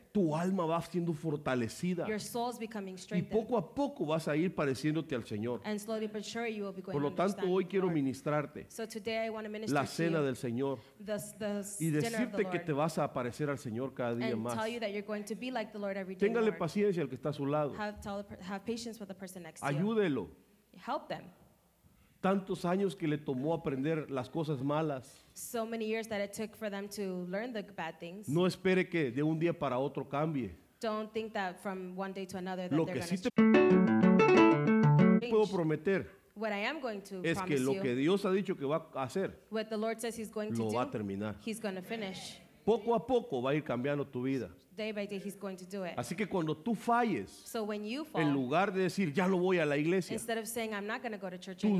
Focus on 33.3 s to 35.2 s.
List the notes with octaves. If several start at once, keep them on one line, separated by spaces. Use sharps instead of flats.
A3
A2 D4 F#4
F#3 A3
A2
F#3 A3
D3 A4
F#4
A3 E4 A4
D3
A3
D3
F#3 A3